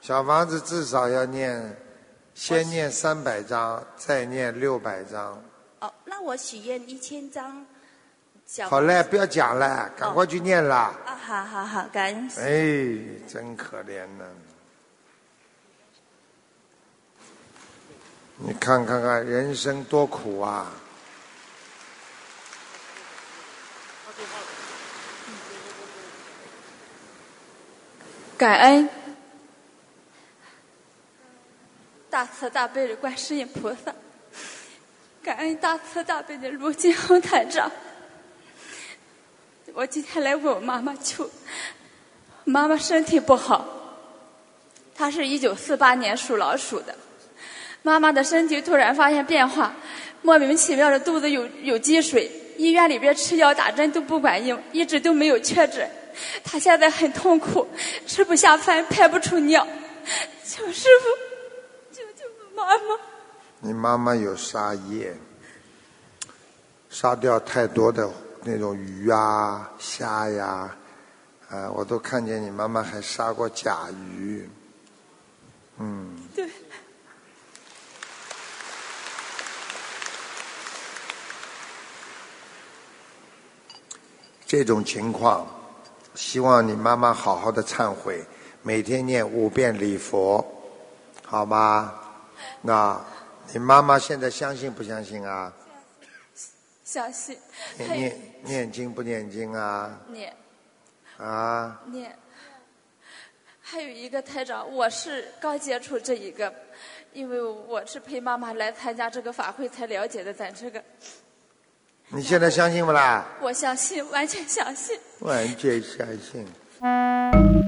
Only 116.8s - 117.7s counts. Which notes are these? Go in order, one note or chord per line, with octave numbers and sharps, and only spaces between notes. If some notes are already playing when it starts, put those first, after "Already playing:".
B3
G#1 E3 G3 D#4